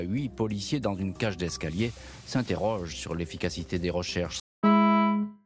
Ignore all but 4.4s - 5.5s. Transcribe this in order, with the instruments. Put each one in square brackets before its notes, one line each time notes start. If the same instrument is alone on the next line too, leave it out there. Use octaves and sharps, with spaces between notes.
[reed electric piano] G#3 [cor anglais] E4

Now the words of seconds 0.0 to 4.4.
huit policiers dans une cage d'escalier, s'interrogent sur l'efficacité des recherches.